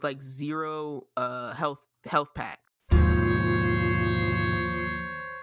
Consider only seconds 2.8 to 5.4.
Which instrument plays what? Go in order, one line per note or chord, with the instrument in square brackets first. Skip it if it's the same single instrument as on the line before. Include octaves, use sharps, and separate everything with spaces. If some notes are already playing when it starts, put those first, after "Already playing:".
[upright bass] D#2 [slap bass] G#2 B2 D3 [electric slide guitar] F3 [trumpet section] C5 C#5